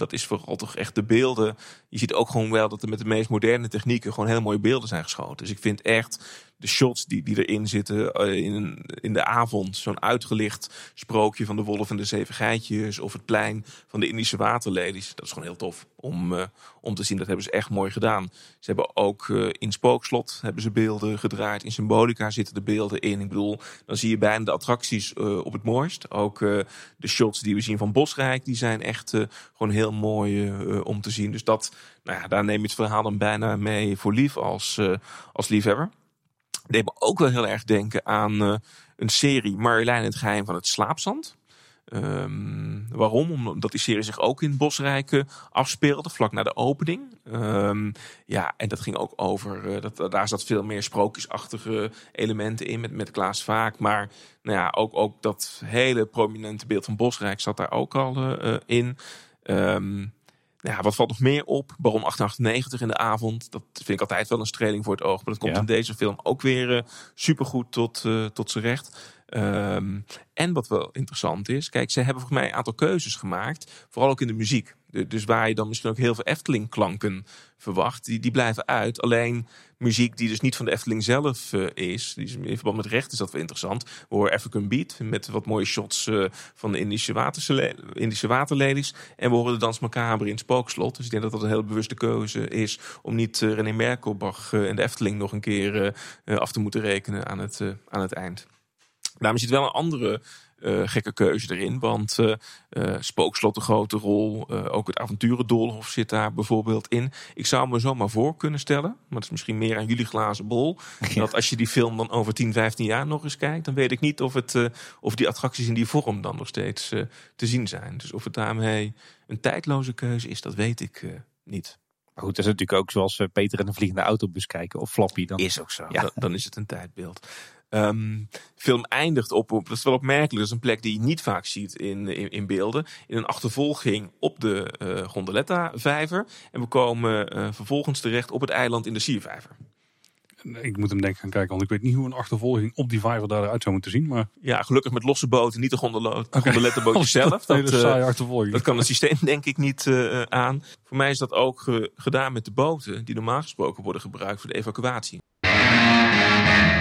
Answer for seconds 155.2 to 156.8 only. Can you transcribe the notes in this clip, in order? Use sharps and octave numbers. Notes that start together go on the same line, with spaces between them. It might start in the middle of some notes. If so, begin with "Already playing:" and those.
F#2
G#2
B2
A#2
G#2
E2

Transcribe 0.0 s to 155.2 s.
Dat is vooral toch echt de beelden. Je ziet ook gewoon wel dat er met de meest moderne technieken gewoon hele mooie beelden zijn geschoten. Dus ik vind echt de shots die, die erin zitten in, in de avond. Zo'n uitgelicht sprookje van de wolf en de zeven geitjes. Of het plein van de Indische waterlelies. Dat is gewoon heel tof om, om te zien. Dat hebben ze echt mooi gedaan. Ze hebben ook uh, in Spookslot hebben ze beelden gedraaid. In Symbolica zitten de beelden in. Ik bedoel, dan zie je bijna de attracties op het mooist. Ook de shots die we zien van Bosrijk, die zijn echt gewoon heel mooi om te zien. Dus dat, nou ja, daar neem je het verhaal dan bijna mee voor lief als, als liefhebber deed me ook wel heel erg denken aan een serie Marjolein het geheim van het slaapzand. Um, waarom? Omdat die serie zich ook in Bosrijken afspeelde, vlak na de opening. Um, ja, en dat ging ook over, uh, dat, daar zat veel meer sprookjesachtige elementen in met, met Klaas Vaak. Maar nou ja, ook, ook dat hele prominente beeld van Bosrijk zat daar ook al uh, in. Um, ja, wat valt nog meer op? Baron 898 in de avond. Dat vind ik altijd wel een streling voor het oog. Maar dat komt in deze film ook weer uh, supergoed tot, tot zijn recht. Um, en wat wel interessant is, kijk, ze hebben volgens mij een aantal keuzes gemaakt. Vooral ook in de muziek. Dus waar je dan misschien ook heel veel Efteling klanken verwacht, die, die blijven uit. Alleen muziek die dus niet van de Efteling zelf uh, is, die is in verband met recht is dat wel interessant. We horen African Beat met wat mooie shots uh, van de Indische, waterlelies. En we horen de Dans Macabre in Spookslot. Dus ik denk dat dat een hele bewuste keuze is om niet uh, René Merkelbach en de Efteling nog een keer af te moeten rekenen aan het, aan het eind. Daarom zit wel een andere uh, gekke keuze erin. Want uh, uh, Spookslot een grote rol. ook het avonturendolhof zit daar bijvoorbeeld in. Ik zou me zomaar voor kunnen stellen. Maar dat is misschien meer aan jullie glazen bol. Dat als je die film dan over 10, 15 jaar nog eens kijkt. Dan weet ik niet of, het, of die attracties in die vorm dan nog steeds te zien zijn. Dus of het daarmee een tijdloze keuze is, dat weet ik niet. Maar goed, dat is natuurlijk ook zoals Peter en een vliegende autobus kijken of Flappy. Dan... Is ook zo. Ja. Dan, dan is het een tijdbeeld. Um, film eindigt op, op, dat is wel opmerkelijk, dat is een plek die je niet vaak ziet in, in, in beelden. In een achtervolging op de uh, Gondoletta-vijver. En we komen uh, vervolgens terecht op het eiland in de Siervijver. Ik moet hem denk ik gaan kijken, want ik weet niet hoe een achtervolging op die vijver daaruit zou moeten zien. Maar... Ja, gelukkig met losse boten, niet de gondolettenbootje okay. zelf. Dat, uh, dat kan het systeem denk ik niet uh, aan. Voor mij is dat ook ge gedaan met de boten die normaal gesproken worden gebruikt voor de evacuatie.